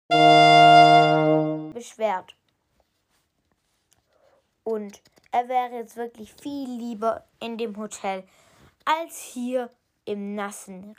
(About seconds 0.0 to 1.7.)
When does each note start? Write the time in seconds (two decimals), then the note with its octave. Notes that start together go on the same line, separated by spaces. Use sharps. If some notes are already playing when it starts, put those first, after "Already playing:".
0.12 D#3 F5